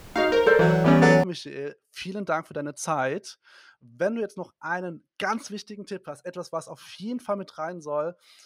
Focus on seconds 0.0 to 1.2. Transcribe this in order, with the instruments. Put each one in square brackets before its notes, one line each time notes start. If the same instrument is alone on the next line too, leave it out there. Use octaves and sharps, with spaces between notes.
[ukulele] D#4 F#4 D#5 [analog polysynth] F5
[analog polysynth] A#4 [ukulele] C5
[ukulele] A4 C5 D5
[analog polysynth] E3 [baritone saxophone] F#3
[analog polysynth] E3 B3 C#4 [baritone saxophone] G3
[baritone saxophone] F#3 [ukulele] A4 B4 D5